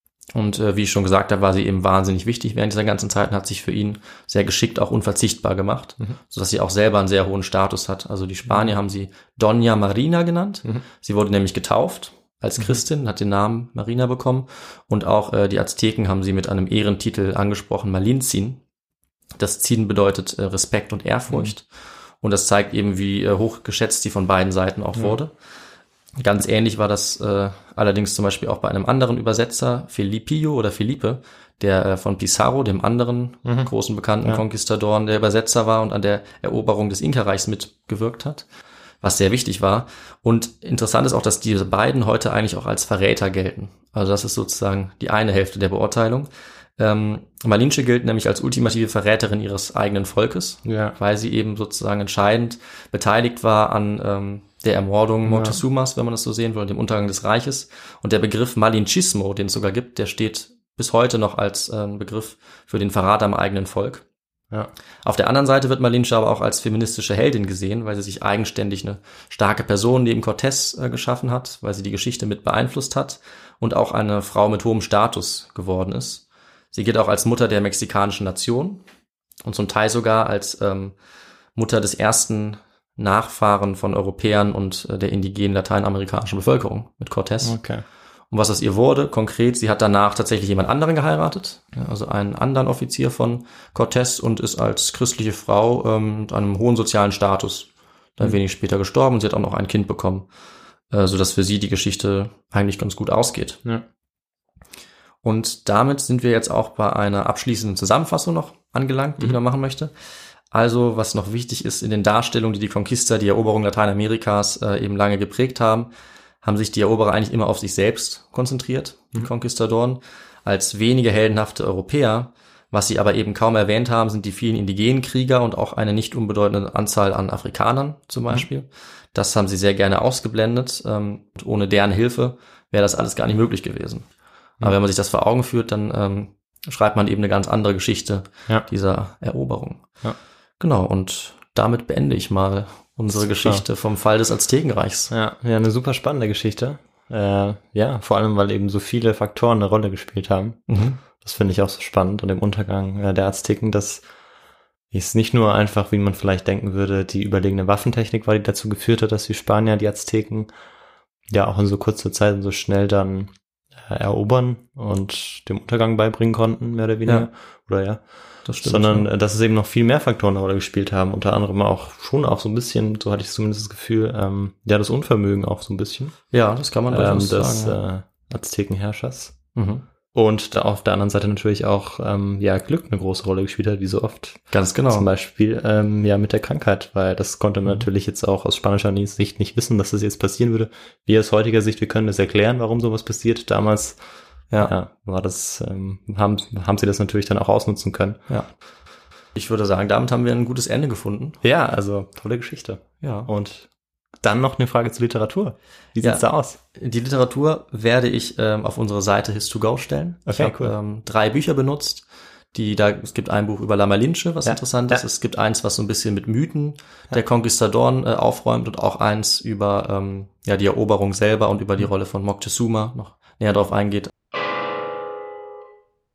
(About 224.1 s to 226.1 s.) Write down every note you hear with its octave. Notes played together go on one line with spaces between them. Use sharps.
G#4 B4 C5 D5